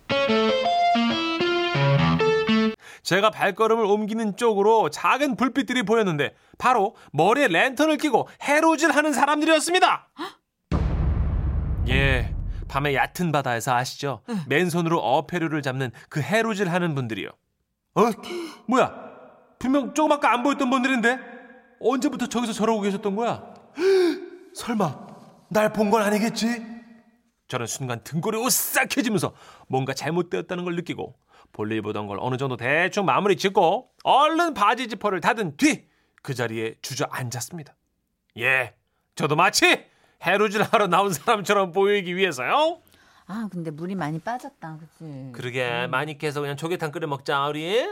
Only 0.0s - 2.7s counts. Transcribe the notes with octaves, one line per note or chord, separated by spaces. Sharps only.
C#4
A3
C5
F5
A#3
E4
F4
C#3
E2
A4
A3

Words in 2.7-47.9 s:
제가 발걸음을 옮기는 쪽으로 작은 불빛들이 보였는데 바로 머리에 랜턴을 끼고 해로질하는 사람들이었습니다. 예, 밤의 얕은 바다에서 아시죠? 맨손으로 어패류를 잡는 그 해로질하는 분들이요. 어? 뭐야? 분명 조금 아까 안 보였던 분들인데 언제부터 저기서 저러고 계셨던 거야? 설마 날본건 아니겠지? 저는 순간 등골이 오싹해지면서 뭔가 잘못되었다는 걸 느끼고 볼일 보던 걸 어느 정도 대충 마무리 짓고 얼른 바지 지퍼를 닫은 뒤그 자리에 주저앉았습니다. 예, 저도 마치 해루질 하러 나온 사람처럼 보이기 위해서요. 아 근데 물이 많이 빠졌다, 그치? 그러게 많이 깨서 그냥 조개탕 끓여 먹자 우리.